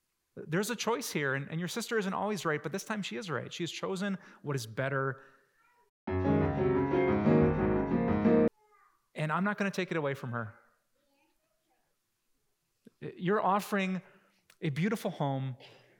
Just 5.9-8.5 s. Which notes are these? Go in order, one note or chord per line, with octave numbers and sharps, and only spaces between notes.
F#2
D#3 G#3 C#4
C#2
C3 F#3
C#3
F#3 C#4 F4 C5
G#2
D#3 F#3 A#3 C#4
G#1
G#2 D#3 F#3
C#3
F3 A#3 F4
G#2
F3 A#3 D#4 A#4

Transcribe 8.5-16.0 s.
and I'm not going to take it away from her. You're offering a beautiful home